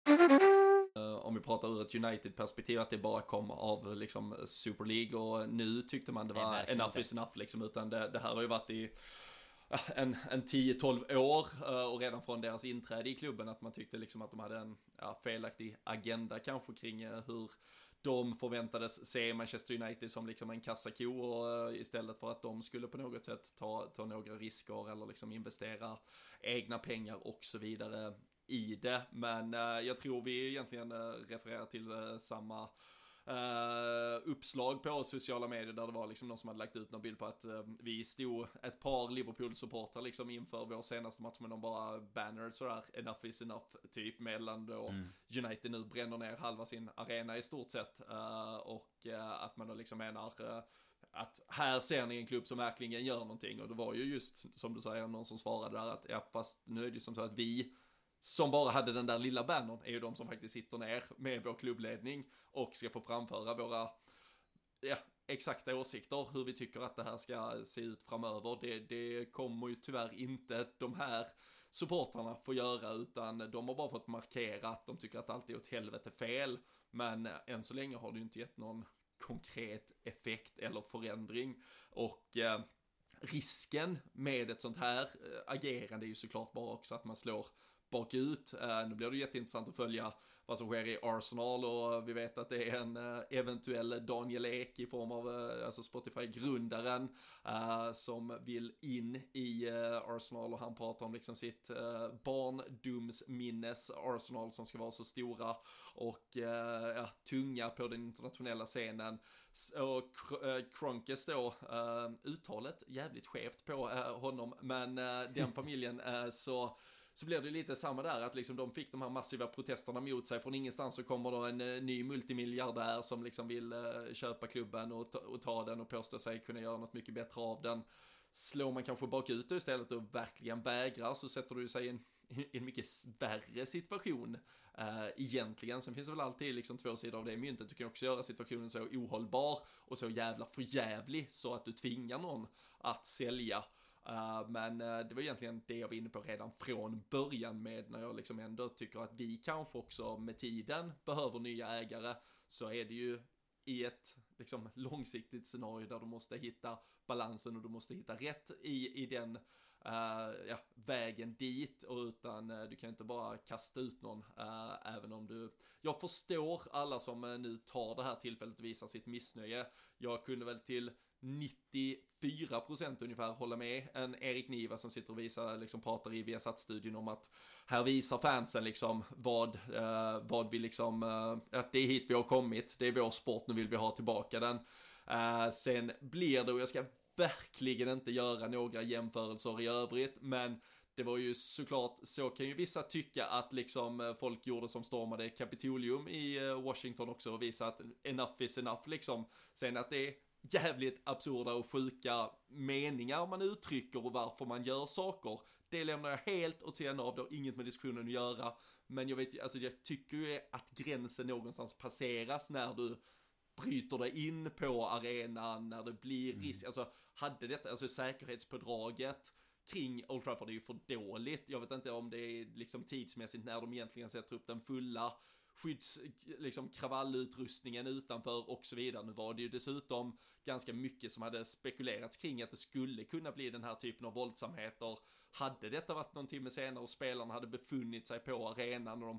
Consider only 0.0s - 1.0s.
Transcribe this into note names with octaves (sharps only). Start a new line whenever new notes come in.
D4
F4
C#4
G4